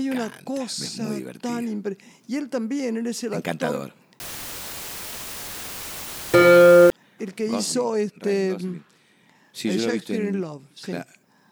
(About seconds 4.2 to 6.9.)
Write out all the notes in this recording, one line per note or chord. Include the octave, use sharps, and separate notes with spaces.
F3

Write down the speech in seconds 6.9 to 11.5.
El que Gosling, hizo este... Gosling. Sí, el yo lo he visto Shakespeare en in Love, sí. Cla-